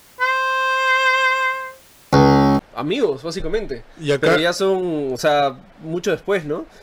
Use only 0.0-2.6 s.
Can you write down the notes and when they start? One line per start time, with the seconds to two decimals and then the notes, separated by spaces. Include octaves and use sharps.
0.21 C5
2.13 C#2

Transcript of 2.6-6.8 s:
amigos, básicamente. Y acá- Pero ya son, o sea, mucho después, ¿no?